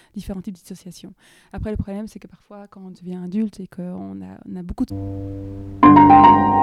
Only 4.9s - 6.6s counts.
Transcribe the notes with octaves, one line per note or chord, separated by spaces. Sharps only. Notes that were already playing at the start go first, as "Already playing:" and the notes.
Already playing: G2
G2 D3 C6
A#5
G5
A#5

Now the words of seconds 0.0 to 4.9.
différents types de dissociations. Après, le problème, c'est que parfois, quand on devient adulte et qu'on a, beaucoup de